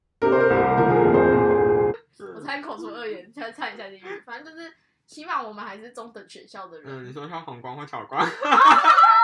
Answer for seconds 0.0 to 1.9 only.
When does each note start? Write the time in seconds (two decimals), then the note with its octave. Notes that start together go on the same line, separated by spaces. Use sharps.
0.22 C3 A#4
0.32 C5
0.40 A#4
0.50 C2
0.59 A#4
0.77 F3 A#4
0.90 G#4
0.96 A#4
1.04 F2
1.14 G#4 C5
1.32 A#2 G#4 C5
1.50 G#4 C5
1.60 C2
1.69 G#4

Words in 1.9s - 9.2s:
我差点口出恶言，差差一下地狱。反正就是，起码我们还是中等学校的人。嗯，你说像红光或巧光，